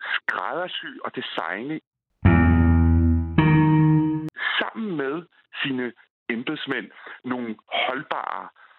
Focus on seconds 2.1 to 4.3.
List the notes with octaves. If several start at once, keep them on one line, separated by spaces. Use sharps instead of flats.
E2
D#3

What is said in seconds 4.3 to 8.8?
sammen med sine embedsmænd nogle holdbare